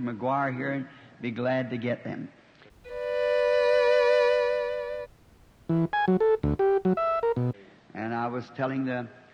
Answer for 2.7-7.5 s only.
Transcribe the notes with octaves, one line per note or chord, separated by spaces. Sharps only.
B4 D5
E3
G#5
F#3
A4
D2
G4
F#3
E5
A#4
B2